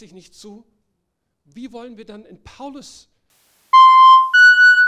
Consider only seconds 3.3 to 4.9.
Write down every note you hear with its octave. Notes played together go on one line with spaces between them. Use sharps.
C6
F#6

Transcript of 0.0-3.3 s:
ich nicht zu, wie wollen wir dann in Paulus